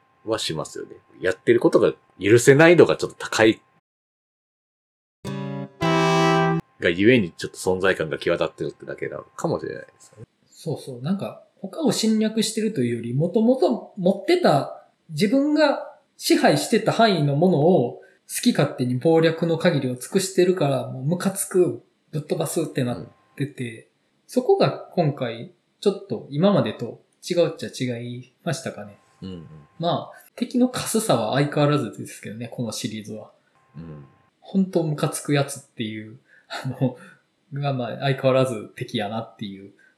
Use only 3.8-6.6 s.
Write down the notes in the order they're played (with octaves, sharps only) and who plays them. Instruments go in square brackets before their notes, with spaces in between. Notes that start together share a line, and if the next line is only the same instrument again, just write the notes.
[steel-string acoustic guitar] C#3 G3
[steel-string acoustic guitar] E2 E3 [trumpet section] C4 E4 [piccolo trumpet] G4